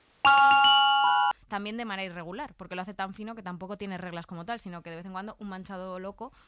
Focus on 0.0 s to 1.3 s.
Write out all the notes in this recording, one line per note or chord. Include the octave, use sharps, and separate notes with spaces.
G#5 C#6 F6 F7
F7
F7
F#7
B5 F#6